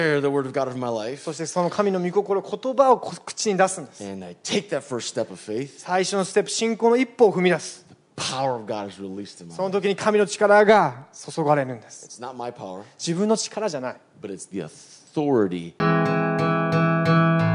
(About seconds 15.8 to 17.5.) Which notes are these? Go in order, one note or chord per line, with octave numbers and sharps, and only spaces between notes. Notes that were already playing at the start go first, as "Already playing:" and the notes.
Already playing: E3 G#3 C4
E3
E3
E3
E3
A2